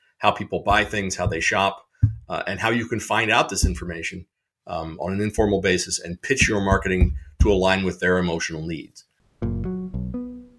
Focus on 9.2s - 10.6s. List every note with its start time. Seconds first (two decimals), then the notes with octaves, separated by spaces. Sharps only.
9.42 F#1 A#2
9.65 F#3
9.94 B1
10.14 B3